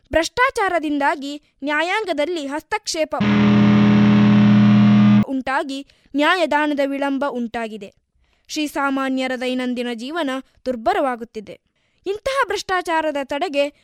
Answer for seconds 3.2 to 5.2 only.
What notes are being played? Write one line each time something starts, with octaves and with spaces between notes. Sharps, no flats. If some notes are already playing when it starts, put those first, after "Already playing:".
G#3 D4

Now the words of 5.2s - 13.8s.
ಉಂಟಾಗಿ ನ್ಯಾಯದಾನದ ವಿಳಂಬ ಉಂಟಾಗಿದೆ. ಶ್ರೀಸಾಮಾನ್ಯರ ದೈನಂದಿನ ಜೀವನ ದುರ್ಬರವಾಗುತ್ತಿದೆ ಇಂತಹ ಭ್ರಷ್ಟಾಚಾರದ ತಡೆಗೆ